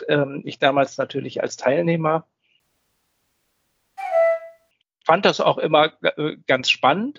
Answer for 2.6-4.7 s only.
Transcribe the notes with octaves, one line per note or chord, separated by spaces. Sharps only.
G5
F#5
E5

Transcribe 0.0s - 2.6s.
Ähm, ich damals natürlich als Teilnehmer.